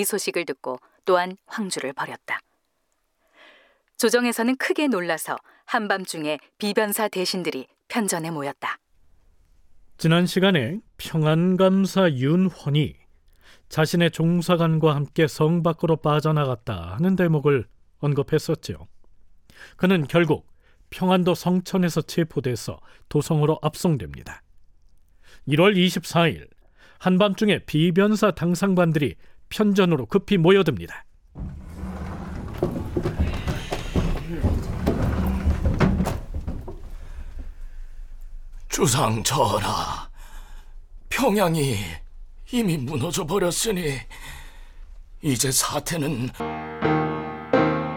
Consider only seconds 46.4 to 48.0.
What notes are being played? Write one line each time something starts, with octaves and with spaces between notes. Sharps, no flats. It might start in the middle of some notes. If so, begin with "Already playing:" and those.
Already playing: D#2 D#3 A#3
D#2 D#3
D#2 D#3 C4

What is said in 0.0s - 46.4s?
소식을 듣고 또한 황주를 버렸다. 조정에서는 크게 놀라서 한밤중에 비변사 대신들이 편전에 모였다. 지난 시간에 평안감사 윤헌이 자신의 종사관과 함께 성 밖으로 빠져나갔다 하는 대목을 언급했었죠. 그는 결국 평안도 성천에서 체포돼서 도성으로 압송됩니다. 1월 24일 한밤중에 비변사 당상관들이 편전으로 급히 모여듭니다. 주상 전하, 평양이 이미 무너져 버렸으니 이제 사태는